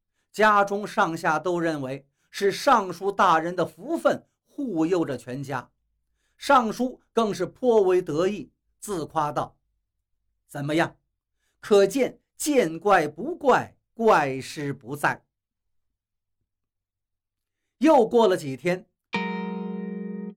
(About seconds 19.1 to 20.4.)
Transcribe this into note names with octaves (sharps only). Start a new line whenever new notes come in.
F#3 G#3 A#4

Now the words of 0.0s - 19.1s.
家中上下都认为是尚书大人的福分护佑着全家，尚书更是颇为得意，自夸道：“怎么样？可见见怪不怪，怪事不在。”又过了几天，